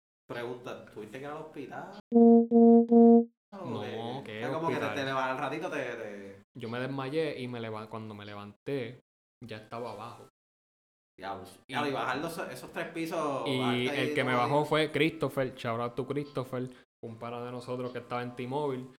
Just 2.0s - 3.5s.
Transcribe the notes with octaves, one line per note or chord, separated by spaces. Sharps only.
A#3
A#3
A#3